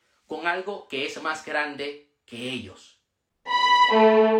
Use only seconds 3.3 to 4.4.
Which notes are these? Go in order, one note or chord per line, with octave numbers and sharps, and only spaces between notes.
B5
A3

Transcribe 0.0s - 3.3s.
con algo que es más grande que ellos.